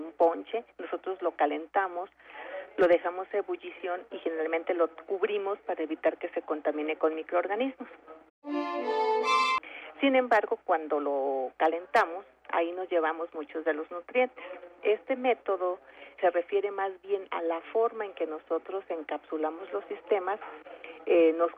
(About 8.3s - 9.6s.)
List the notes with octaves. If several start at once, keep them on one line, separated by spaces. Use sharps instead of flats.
D4 F4
B3 A4
C6 D6 E6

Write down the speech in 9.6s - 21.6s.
Sin embargo, cuando lo calentamos, ahí nos llevamos muchos de los nutrientes. Este método se refiere más bien a la forma en que nosotros encapsulamos los sistemas, eh, nos